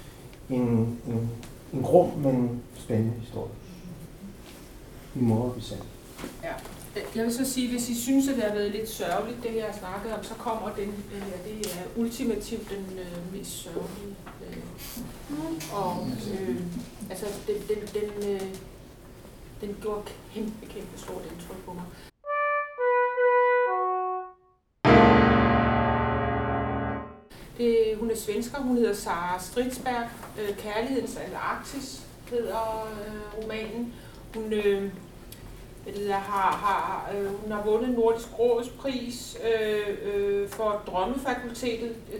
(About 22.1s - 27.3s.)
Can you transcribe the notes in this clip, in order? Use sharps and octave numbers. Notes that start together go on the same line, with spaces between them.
D5
B4
B4
F#4
D#1 C#2 A#3 E4 A4